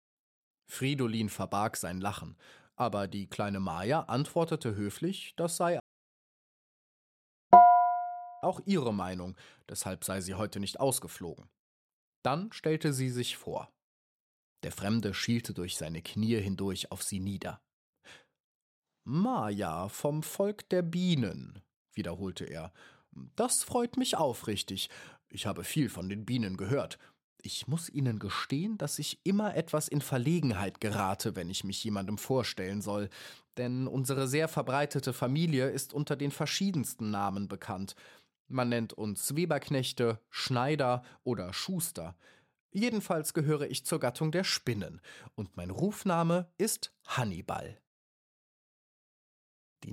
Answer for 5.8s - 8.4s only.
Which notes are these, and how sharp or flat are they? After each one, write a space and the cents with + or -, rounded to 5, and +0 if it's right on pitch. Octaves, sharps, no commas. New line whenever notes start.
F5 +25 B5 +0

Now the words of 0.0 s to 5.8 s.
Fridolin verbarg sein Lachen, aber die kleine Maja antwortete höflich, das sei